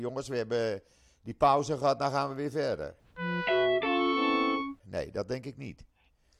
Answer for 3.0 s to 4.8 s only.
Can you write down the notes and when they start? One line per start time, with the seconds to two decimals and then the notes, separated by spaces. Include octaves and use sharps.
3.19 F3 B4
3.48 B2 F#4 G#4 E5
3.83 C#4 F4 A4 C#6
4.15 B3 C4 E4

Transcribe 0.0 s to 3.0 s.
Jongens, we hebben die pauze gehad, dan gaan we weer verder.